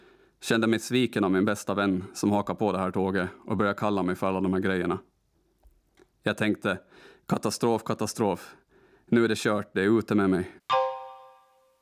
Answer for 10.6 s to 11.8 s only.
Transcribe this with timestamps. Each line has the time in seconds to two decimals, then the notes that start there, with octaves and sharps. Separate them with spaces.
10.70 C5 G5 A#5 C6 D6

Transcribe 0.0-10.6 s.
Kände mig sviken av min bästa vän som hakade på det här tåget och började kalla mig för alla de här grejerna. Jag tänkte, katastrof, katastrof. Nu är det kört, det är ute med mig.